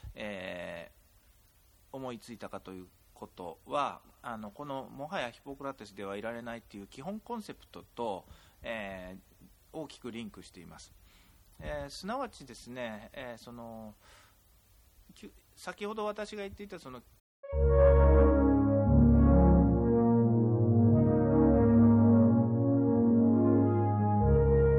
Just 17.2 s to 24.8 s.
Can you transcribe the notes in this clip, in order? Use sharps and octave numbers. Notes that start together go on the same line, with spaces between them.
C#5
C#2 A#4
C#5
C#2
A#4
G#3
D#4
G#2 C#4
G#3
G#2
C#2 A#3
A#3 C#4
F3
A#2
A#3
A#2
G#2
G#2
A#3
C#2 D#4
A#3
C#2
C#4
A#3
C#4
G#2 A#3
G#2
C#4
G#3
A#2
A#2
A#3
G#2 A#3
G#3 C#4
G#2 F4
G#2 G#4
G#2
G#3
C#2 A#4
A#4
C#2
A#4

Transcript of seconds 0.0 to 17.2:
えー、思いついたかということはあのこのもはやヒポクラテスではいられないという基本コンセプトと、えー大きくリンクしています。えー、すなわちですね、えー、その先ほど私が言っていたその、